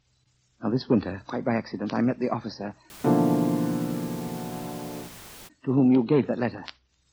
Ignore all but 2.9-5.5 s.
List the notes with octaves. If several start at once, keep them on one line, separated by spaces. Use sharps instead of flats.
B2 D3 E3 F3 A#3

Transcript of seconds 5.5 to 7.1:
to whom you gave that letter.